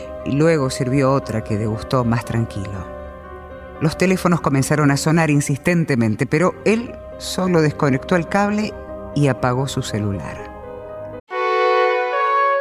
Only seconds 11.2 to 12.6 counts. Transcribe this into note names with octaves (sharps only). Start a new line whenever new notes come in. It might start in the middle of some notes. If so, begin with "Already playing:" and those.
F#4 A4 B4
C#5